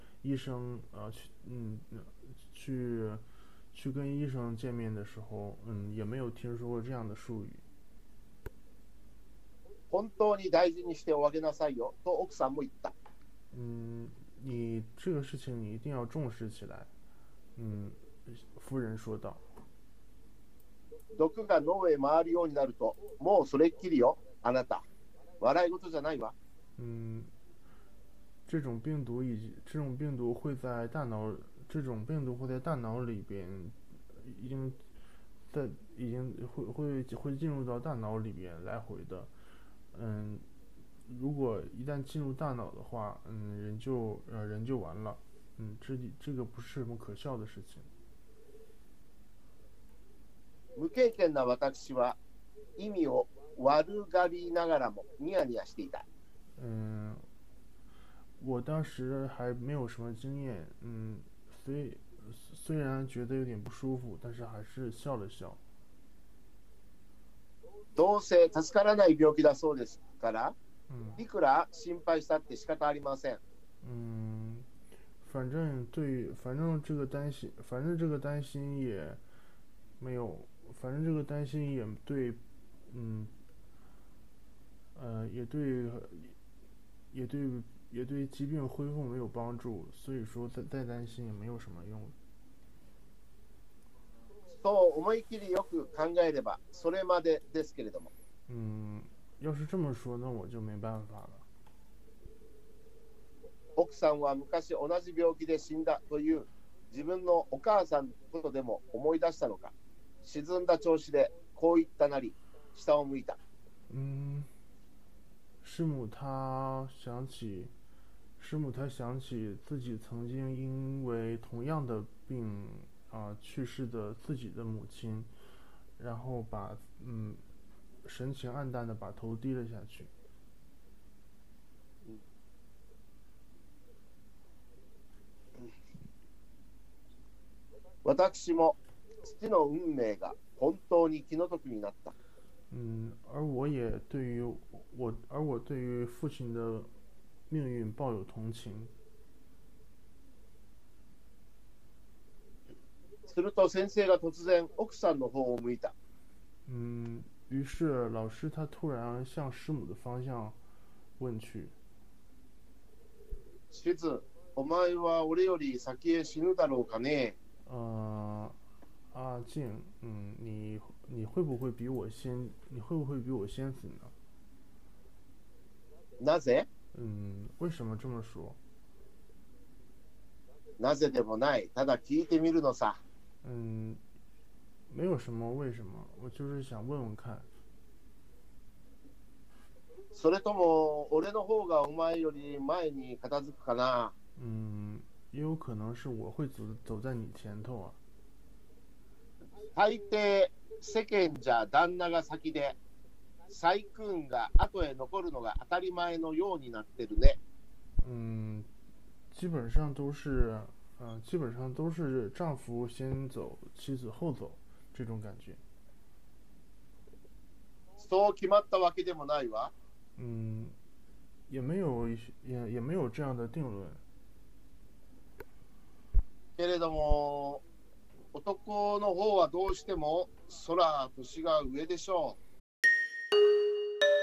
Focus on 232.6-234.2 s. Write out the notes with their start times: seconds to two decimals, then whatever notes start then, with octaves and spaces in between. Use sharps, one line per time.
232.84 A#6
233.32 G#4
234.02 D5